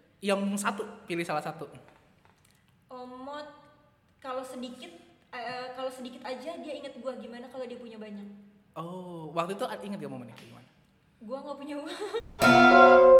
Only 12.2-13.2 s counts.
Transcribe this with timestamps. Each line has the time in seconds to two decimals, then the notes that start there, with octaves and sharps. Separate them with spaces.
12.42 B3 E4 F4 F5
12.71 F#3 C5